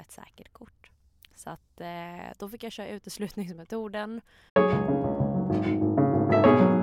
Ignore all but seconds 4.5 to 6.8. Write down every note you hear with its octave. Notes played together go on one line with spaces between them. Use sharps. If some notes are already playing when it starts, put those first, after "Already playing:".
F#3 G#4 C#5
C#2
C#3
C#2
C#2
F#3
G#1
G#1
G#1
C#3
G#1
G#1 E5
B2 G#4 C#5
F#3